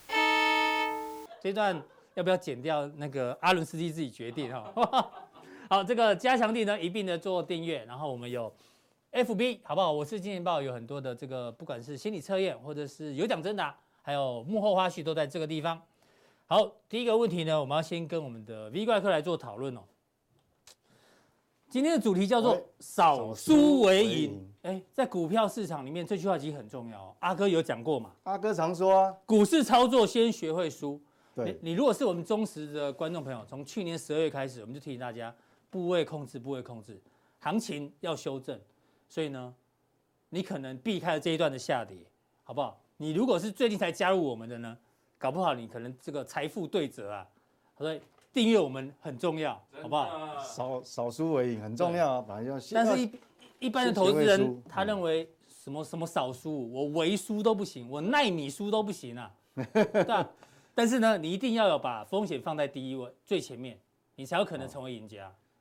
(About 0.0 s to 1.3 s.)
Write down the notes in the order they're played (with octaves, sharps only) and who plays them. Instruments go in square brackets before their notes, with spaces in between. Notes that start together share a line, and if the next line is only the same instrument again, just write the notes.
[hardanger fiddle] D#4 A4